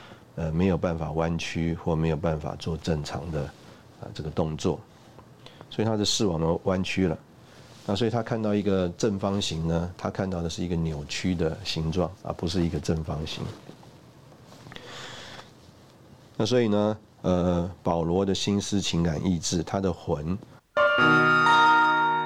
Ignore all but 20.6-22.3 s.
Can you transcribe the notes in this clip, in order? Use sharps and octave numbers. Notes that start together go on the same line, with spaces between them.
D5 C6 C#6 F6
B2 D#3 D#6
A#5